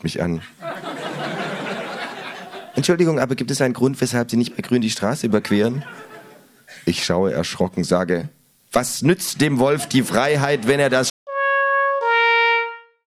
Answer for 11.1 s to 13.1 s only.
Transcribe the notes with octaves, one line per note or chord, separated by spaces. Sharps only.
C#5
A#4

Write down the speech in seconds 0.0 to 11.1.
mich an. Entschuldigung, aber gibt es einen Grund, weshalb Sie nicht bei Grün die Straße überqueren? Ich schaue erschrocken, sage, was nützt dem Wolf die Freiheit, wenn er das